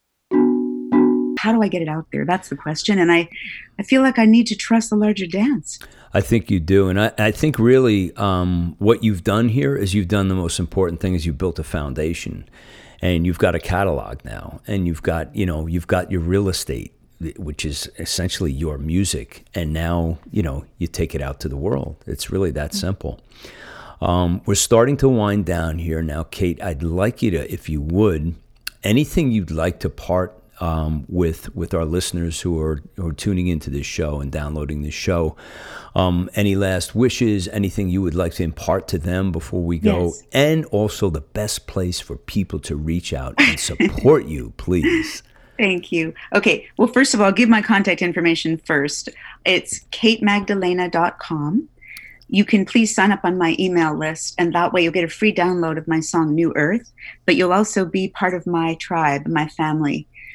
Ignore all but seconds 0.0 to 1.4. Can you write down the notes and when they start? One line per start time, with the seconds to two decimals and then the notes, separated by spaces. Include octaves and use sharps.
0.31 B3 D4 F#4
0.92 B3 D4 F#4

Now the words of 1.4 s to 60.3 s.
How do I get it out there? That's the question. And I, I feel like I need to trust the larger dance. I think you do, and I, I think really um, what you've done here is you've done the most important thing is you built a foundation, and you've got a catalog now, and you've got you know you've got your real estate, which is essentially your music, and now you know you take it out to the world. It's really that simple. Um, we're starting to wind down here now, Kate. I'd like you to, if you would, anything you'd like to part um, with with our listeners who are who are tuning into this show and downloading this show. Um, any last wishes? Anything you would like to impart to them before we go? Yes. And also the best place for people to reach out and support you, please. Thank you. Okay. Well, first of all, I'll give my contact information first. It's katemagdalena.com. You can please sign up on my email list, and that way you'll get a free download of my song New Earth, but you'll also be part of my tribe, my family.